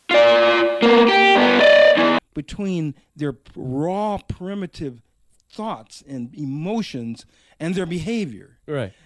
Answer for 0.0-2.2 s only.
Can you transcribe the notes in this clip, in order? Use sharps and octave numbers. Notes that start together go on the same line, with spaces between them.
F4 D5
A#3 B3
G4
G2 B3
D5 D#5
E2 E3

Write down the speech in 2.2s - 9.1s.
between their raw, primitive thoughts and emotions and their behavior. Right.